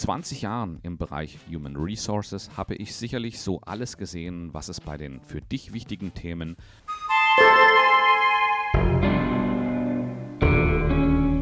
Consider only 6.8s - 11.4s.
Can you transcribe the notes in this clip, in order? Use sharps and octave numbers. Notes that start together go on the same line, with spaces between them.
D#6
A5 C6
A4 C5 A6
G#5
F1
B2 G3 D4 F4
D#1 D2 D3
C#4